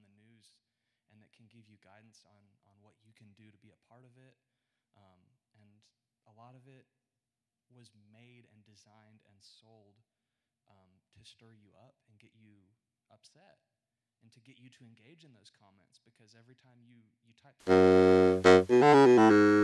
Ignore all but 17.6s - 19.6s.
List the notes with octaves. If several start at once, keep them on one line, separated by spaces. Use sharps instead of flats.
F#2
F#2
B2
D3
C#3
B2
A2
G#2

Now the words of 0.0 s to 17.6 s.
the news and that can give you guidance on, on what you can do to be a part of it. Um, and a lot of it was made and designed and sold um, to stir you up and get you upset and to get you to engage in those comments because every time you, you type